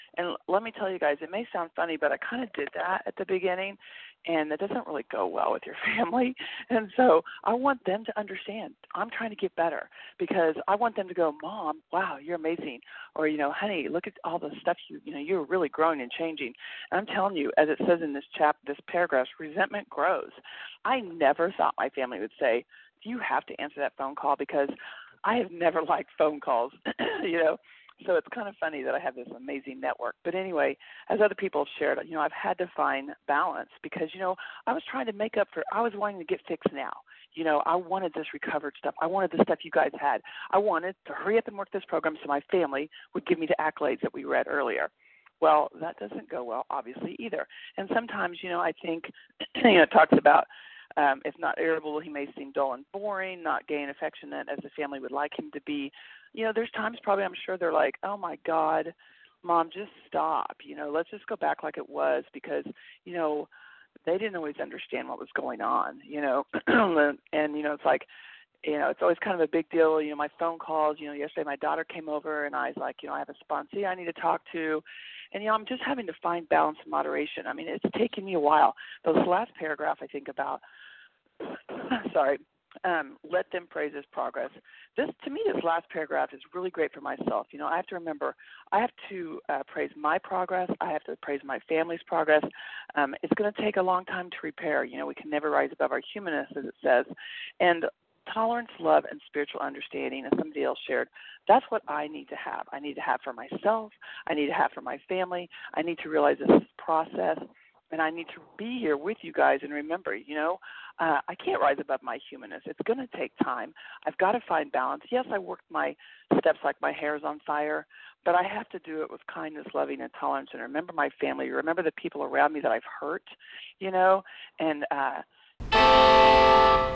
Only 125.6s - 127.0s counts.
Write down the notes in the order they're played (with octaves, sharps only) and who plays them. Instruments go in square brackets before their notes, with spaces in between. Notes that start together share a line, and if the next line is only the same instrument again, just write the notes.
[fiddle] A3 C4 [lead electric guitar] G4 A4